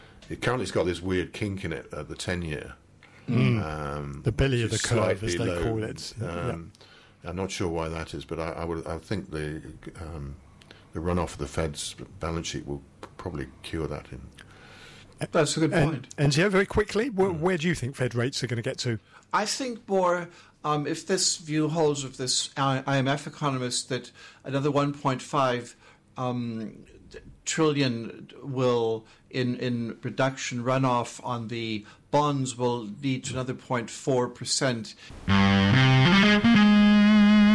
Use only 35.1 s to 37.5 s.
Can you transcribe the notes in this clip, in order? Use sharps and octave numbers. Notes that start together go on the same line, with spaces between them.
G2
C3
F3
G3
G#3
A#3
G#3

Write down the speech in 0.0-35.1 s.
it currently has got this weird kink in it at the ten year. Um, The belly of the curve, as they low. call it. Um, I'm not sure why that is, but I, I would I think the um, the runoff of the Fed's balance sheet will probably cure that. In That's a good point. and yeah, very quickly, where, Hmm. where do you think Fed rates are going to get to? I think more, um, if this view holds of this IMF economist, that another 1.5 um, trillion will, in, in reduction runoff on the bonds, will lead to another 0.4%